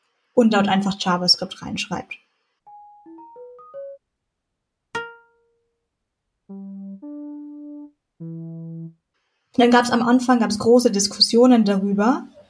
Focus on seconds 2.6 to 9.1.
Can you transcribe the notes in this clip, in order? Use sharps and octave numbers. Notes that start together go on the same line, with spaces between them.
G#5
E4
A#5
B4
D#6
C#5
A#4
G3
D4
E3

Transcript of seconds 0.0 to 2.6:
und dort einfach JavaScript reinschreibt.